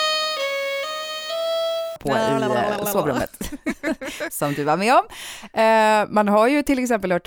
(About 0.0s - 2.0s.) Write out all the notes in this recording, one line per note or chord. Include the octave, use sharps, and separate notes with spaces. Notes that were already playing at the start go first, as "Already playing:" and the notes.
Already playing: D#5
C#5
D#5
E5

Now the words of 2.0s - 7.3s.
på i eh, sovrummet, som du var med om. Eh, man har ju till exempel hört